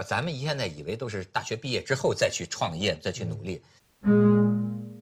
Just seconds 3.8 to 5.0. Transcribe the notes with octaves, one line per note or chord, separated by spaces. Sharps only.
A#2 G#3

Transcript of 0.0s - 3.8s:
咱们现在以为都是大学毕业之后再去创业，再去努力。